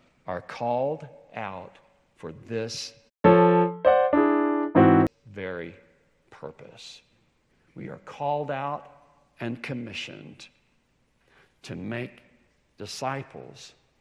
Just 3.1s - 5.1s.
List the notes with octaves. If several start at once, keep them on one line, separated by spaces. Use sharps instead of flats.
F3 A4 C#5
C5 D5 F#5
D4 E4 G#4
G#2 E3 C4 F#4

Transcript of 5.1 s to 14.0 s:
very purpose. We are called out and commissioned to make disciples